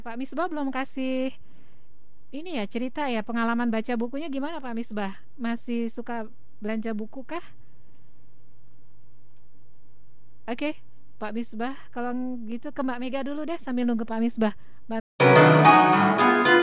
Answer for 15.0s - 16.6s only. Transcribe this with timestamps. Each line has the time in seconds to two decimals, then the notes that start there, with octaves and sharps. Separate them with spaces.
15.20 C3 F#3 C#4 A#4 B4
15.35 D#3 F3 F#3 A3 D4 B4
15.65 F#3 D#4 F#4 G#5
15.93 A2 G3
16.18 B3 F4 G#4
16.45 F4 B4